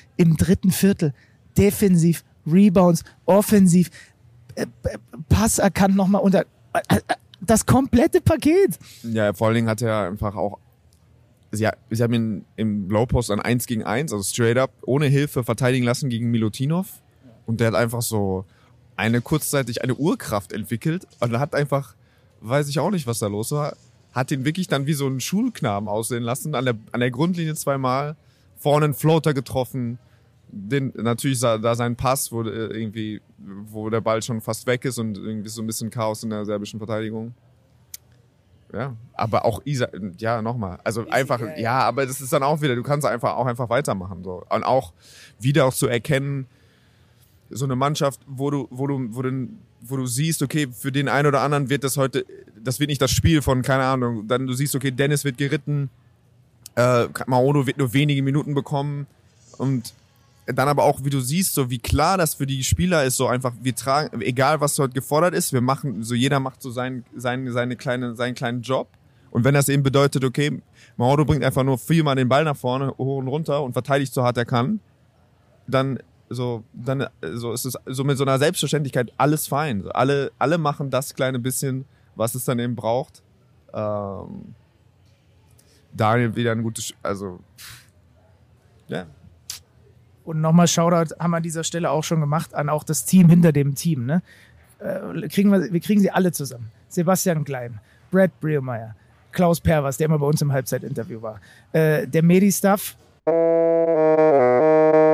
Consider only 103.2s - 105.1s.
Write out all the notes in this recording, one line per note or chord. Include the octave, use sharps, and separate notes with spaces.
D#3
E3
E3
D#3
D#3
C#3
B2
D#3
D#3